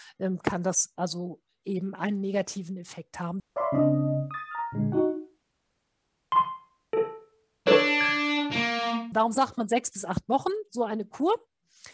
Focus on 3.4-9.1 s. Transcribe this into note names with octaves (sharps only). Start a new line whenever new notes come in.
C#5 D5 E5 F5 B5 C6
C#3 C4 D4 D#5
D#6 A6
A#5 F6
A#2 D3 G#3
D#4 F#4 F#5
C6
A4
D4 A4 B4 C#5
G#6
A#3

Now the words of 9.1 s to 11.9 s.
Darum sagt man sechs bis acht Wochen, so eine Kur.